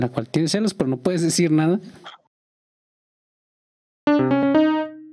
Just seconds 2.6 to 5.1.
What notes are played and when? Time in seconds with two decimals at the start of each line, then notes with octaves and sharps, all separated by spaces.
4.07 D4
4.19 C3
4.31 C#4
4.43 C#4
4.55 D#4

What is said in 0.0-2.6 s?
la cual tienes celos, pero no puedes decir nada?